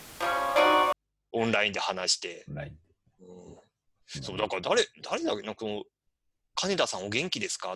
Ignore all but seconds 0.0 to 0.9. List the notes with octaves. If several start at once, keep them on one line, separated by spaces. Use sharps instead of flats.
F3 G3 C#4
C4 D#4 F#4 D5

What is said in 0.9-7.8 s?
オンラインで話して、オンラインで。うん。そう、だから誰、誰だっけ？なこの、金田さんお元気ですか？